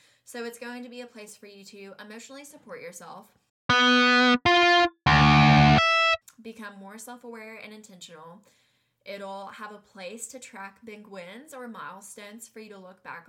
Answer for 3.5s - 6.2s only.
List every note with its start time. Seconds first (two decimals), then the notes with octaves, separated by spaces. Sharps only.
3.70 B3
4.46 F4
5.07 D2
5.78 E5